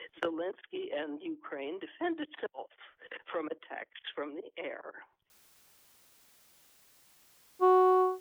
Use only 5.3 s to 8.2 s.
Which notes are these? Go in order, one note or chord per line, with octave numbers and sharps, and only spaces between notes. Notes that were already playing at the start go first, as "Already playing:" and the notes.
F#4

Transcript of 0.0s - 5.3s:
Zelensky and Ukraine defend itself from attacks from the air.